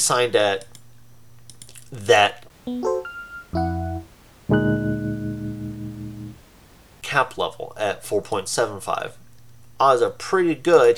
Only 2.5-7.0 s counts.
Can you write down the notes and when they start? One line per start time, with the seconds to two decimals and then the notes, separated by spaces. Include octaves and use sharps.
2.67 B3
2.83 F#4 A4 C5
3.05 F6
3.53 F2 E4 F#5
4.49 D2 A#2 G#3 D#4 F#6